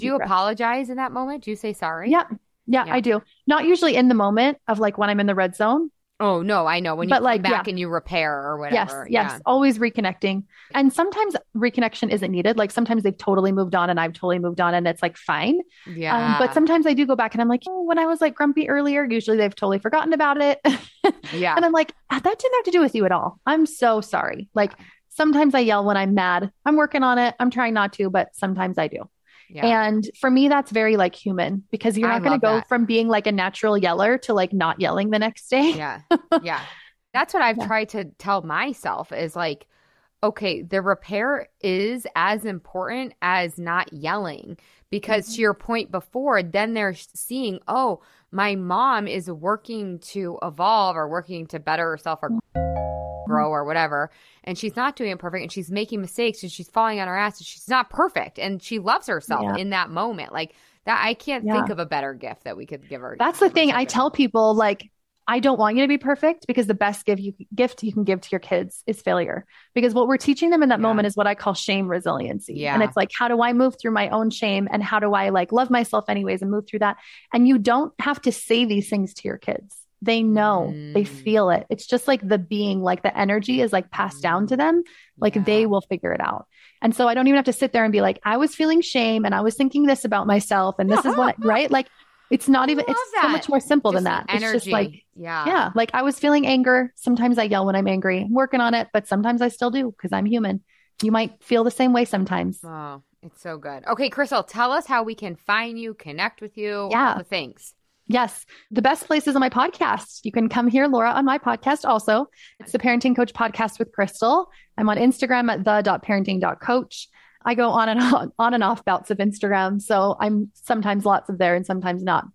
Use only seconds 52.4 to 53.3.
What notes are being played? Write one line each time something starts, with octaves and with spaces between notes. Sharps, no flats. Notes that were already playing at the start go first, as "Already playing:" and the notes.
D#2 D#3 C4 C5 F5
D#5 G#5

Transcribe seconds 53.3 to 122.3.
grow or whatever. And she's not doing it perfect and she's making mistakes and she's falling on her ass and she's not perfect and she loves herself Yeah. in that moment. Like that, I can't Yeah. think of a better gift that we could give her. That's the thing I tell people like I don't want you to be perfect because the best give you gift you can give to your kids is failure. Because what we're teaching them in that Yeah. moment is what I call shame resiliency. Yeah. And it's like how do I move through my own shame and how do I like love myself anyways and move through that? And you don't have to say these things to your kids. They know, they Mm. feel it. It's just like the being, like the energy is like passed down to them. Like Yeah. they will figure it out. And so I don't even have to sit there and be like, I was feeling shame and I was thinking this about myself and this is what, right? Like it's not even, it's so much more simple Just than that. the It's just like, yeah. yeah, like I was feeling anger. Sometimes I yell when I'm angry. I'm working on it, but sometimes I still do because I'm human. You might feel the same way sometimes. Oh, it's so good. Okay, Crystal, tell us how we can find you, connect with you, Yeah. all the things. Yes. The best place is on my podcast. You can come here, Laura on my podcast also. It's the Parenting Coach podcast with Crystal. I'm on Instagram at the.parenting.coach. I go on and on, on and off bouts of Instagram. So I'm sometimes lots of there and sometimes not.